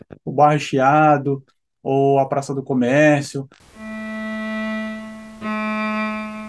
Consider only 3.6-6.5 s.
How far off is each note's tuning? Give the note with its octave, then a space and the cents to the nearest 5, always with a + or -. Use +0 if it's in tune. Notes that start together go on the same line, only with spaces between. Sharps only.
A3 -15
A3 -40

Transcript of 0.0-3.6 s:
o Bairro Chiado, ou a Praça do Comércio.